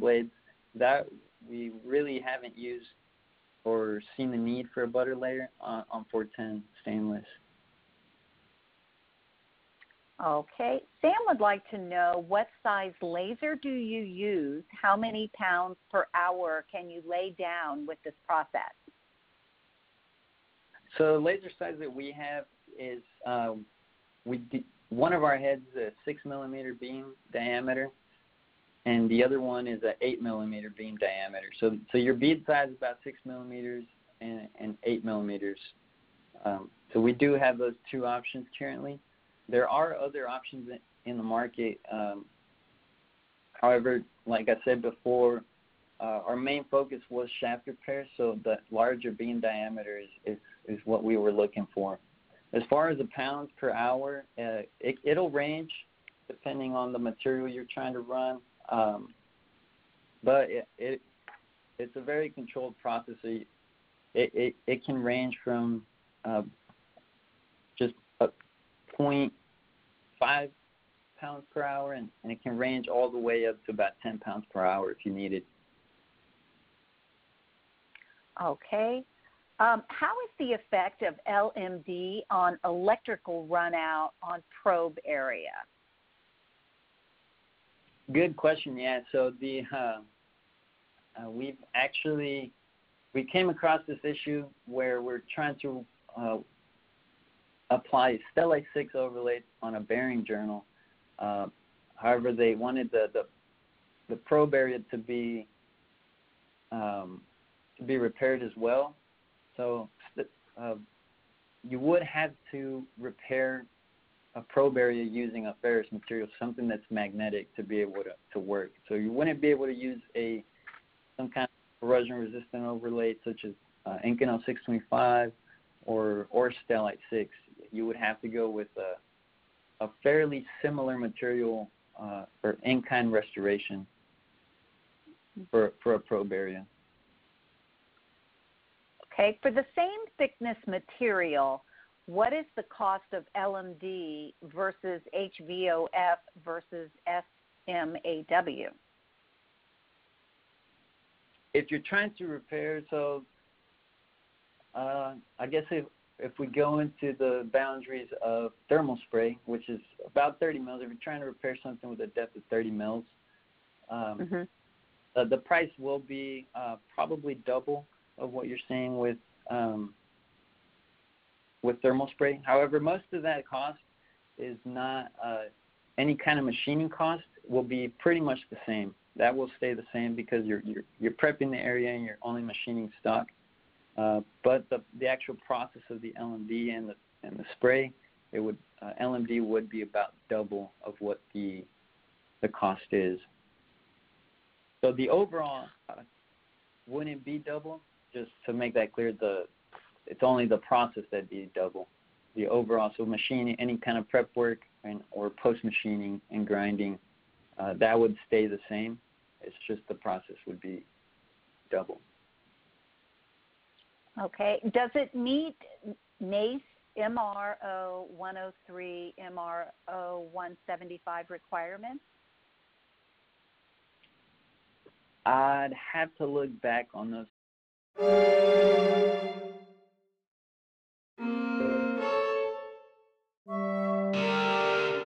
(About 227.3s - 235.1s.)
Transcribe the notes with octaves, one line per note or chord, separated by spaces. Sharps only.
F#3 G3 G#4 D5 F5
A#3 C4
C5
A4 C#5
G3 E5 C#6
D3 A3 G4 A#4 D5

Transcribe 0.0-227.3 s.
blades, that we really haven't used or seen the need for a butter layer on, on 410 stainless. Okay. Sam would like to know what size laser do you use? How many pounds per hour can you lay down with this process? So the laser size that we have is um, we d- one of our heads is a six millimeter beam diameter, and the other one is an eight millimeter beam diameter. So so your bead size is about six millimeters and, and eight millimeters. Um, so we do have those two options currently. There are other options in the market. Um, however, like I said before, uh, our main focus was shaft repair, so the larger beam diameter is, is, is what we were looking for. As far as the pounds per hour, uh, it, it'll range depending on the material you're trying to run, um, but it, it it's a very controlled process. So it, it, it can range from uh, just a point five pounds per hour, and, and it can range all the way up to about 10 pounds per hour if you need it. Okay. Um, how is the effect of LMD on electrical runout on probe area? Good question. Yeah. So the uh, uh, we've actually we came across this issue where we're trying to uh, apply Stellite 6 overlay on a bearing journal. Uh, however, they wanted the, the, the probe area to be um, to be repaired as well. So uh, you would have to repair a probe area using a ferrous material, something that's magnetic to be able to, to work. So you wouldn't be able to use a some kind of corrosion resistant overlay such as uh, Inconel 625 or or Stellite 6 you would have to go with a, a fairly similar material uh, for in-kind restoration for, for a probe area. Okay, for the same thickness material, what is the cost of LMD versus HVOF versus SMAW? If you're trying to repair, so uh, I guess if if we go into the boundaries of thermal spray, which is about 30 mils, if you're trying to repair something with a depth of 30 mils, um, mm-hmm. uh, the price will be uh, probably double of what you're seeing with um, with thermal spray. However, most of that cost is not uh, any kind of machining cost will be pretty much the same. That will stay the same because you're you're, you're prepping the area and you're only machining stock. Uh, but the the actual process of the LMD and the and the spray, it would uh, LMD would be about double of what the the cost is. So the overall uh, wouldn't be double. Just to make that clear, the it's only the process that'd be double. The overall, so machining, any kind of prep work and or post machining and grinding, uh, that would stay the same. It's just the process would be double. Okay. Does it meet NACE MRO 103, MRO 175 requirements? I'd have to look back on those.